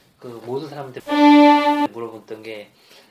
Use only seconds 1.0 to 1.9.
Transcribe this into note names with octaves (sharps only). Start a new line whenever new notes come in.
D4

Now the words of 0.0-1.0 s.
그 모든 사람한테